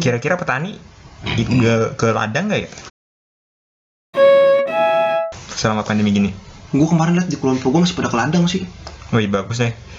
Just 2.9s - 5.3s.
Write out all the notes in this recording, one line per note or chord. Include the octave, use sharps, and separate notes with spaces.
C#5
E5 G#5